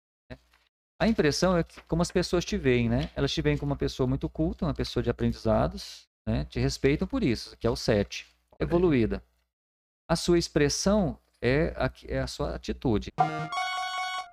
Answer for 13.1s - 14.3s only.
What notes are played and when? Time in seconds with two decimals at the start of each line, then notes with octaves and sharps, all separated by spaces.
13.18 D#3 F5 D6
13.52 F#5 C#6